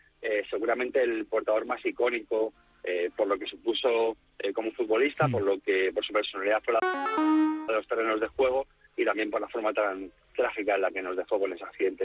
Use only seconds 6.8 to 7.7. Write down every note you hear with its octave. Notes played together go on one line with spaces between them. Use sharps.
F#4
C#4
A4
D#4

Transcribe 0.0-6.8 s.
eh, seguramente el portador más icónico eh, por lo que supuso eh, como futbolista, por lo que por su personalidad fuera